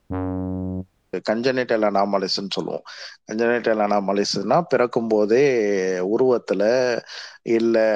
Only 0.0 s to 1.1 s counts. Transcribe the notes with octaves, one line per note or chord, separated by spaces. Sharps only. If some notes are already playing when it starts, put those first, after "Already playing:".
F#2